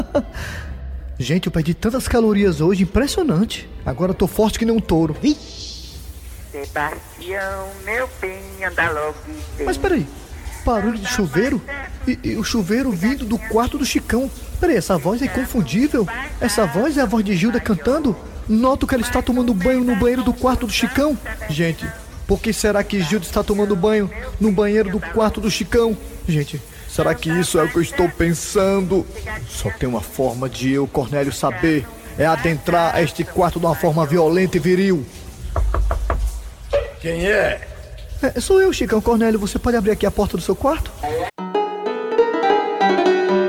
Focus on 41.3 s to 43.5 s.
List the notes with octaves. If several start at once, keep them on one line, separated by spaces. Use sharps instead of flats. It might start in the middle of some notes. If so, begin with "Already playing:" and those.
F#3
G#4
B3 A4
A4
A#4
E4
G4
G#4
G3 G4
F#4
F4
F#4
G3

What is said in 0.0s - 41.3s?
Gente, eu perdi tantas calorias hoje, impressionante. Agora eu tô forte que nem um touro. Sebastião, meu bem, anda logo. Mas peraí, barulho de chuveiro? E, e o chuveiro vindo do quarto do Chicão. Peraí, essa voz é inconfundível? Essa voz é a voz de Gilda cantando? Noto que ela está tomando banho no banheiro do quarto do Chicão. Gente, por que será que Gilda está tomando banho no banheiro do quarto do Chicão? Gente, será que isso é o que eu estou pensando? Só tem uma forma de eu, Cornélio, saber. É adentrar este quarto de uma forma violenta e viril. Quem é? É, sou eu, Chicão Cornélio. Você pode abrir aqui a porta do seu quarto?